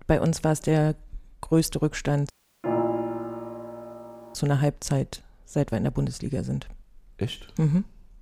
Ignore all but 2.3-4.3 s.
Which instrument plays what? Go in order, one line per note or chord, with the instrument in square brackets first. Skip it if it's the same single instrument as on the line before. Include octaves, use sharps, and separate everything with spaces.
[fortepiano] A1 A#2 E4 F4